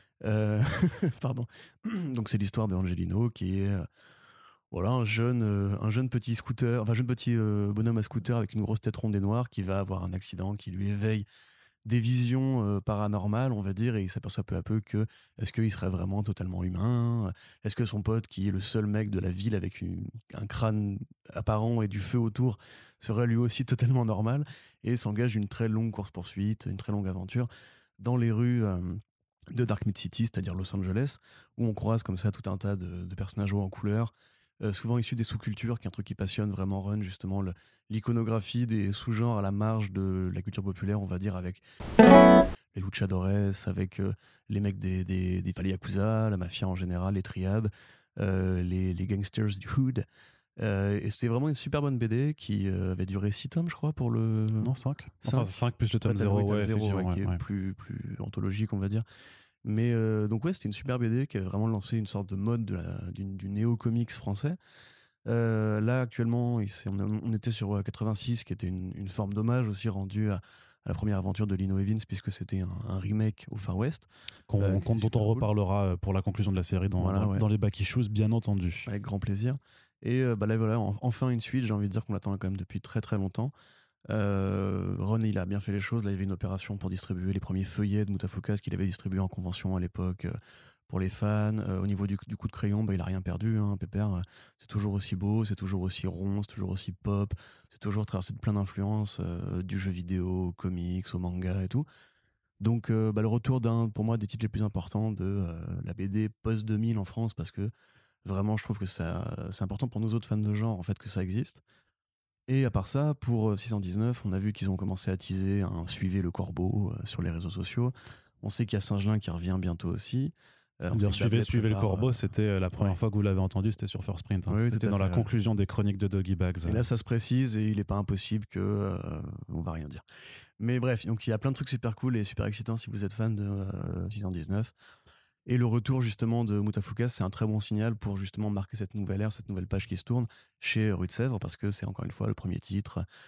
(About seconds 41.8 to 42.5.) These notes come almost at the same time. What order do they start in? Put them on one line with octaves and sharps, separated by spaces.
A3 B3 F#3 C#4 E4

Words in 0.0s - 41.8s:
Euh, pardon. Donc c'est l'histoire d'Angelino qui est voilà un jeune, un jeune petit scooter, enfin jeune petit bonhomme à scooter avec une grosse tête ronde et noire qui va avoir un accident qui lui éveille des visions euh, paranormales, on va dire, et il s'aperçoit peu à peu que est-ce qu'il serait vraiment totalement humain? Est-ce que son pote, qui est le seul mec de la ville avec un crâne apparent et du feu autour, serait lui aussi totalement normal? Et s'engage une très longue course-poursuite, une très longue aventure dans les rues euh, de Dark Mid City, c'est-à-dire Los Angeles, où on croise comme ça tout un tas de, personnages en couleur, euh, souvent issu des sous-cultures, qui est un truc qui passionne vraiment Run, justement, l'iconographie des sous-genres à la marge de la culture populaire, on va dire, avec